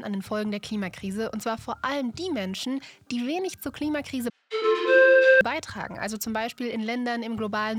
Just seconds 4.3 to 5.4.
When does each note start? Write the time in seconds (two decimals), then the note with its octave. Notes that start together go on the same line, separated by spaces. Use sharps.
4.51 A4
4.63 F4
4.74 F4
4.86 C5
5.21 C5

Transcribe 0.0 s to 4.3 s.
an den Folgen der Klimakrise und zwar vor allem die Menschen, die wenig zur Klimakrise